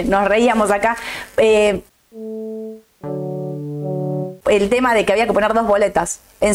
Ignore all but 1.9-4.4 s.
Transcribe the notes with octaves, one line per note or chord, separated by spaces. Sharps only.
A3
D3 F#3
F#3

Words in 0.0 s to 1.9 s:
nos reíamos acá, eh,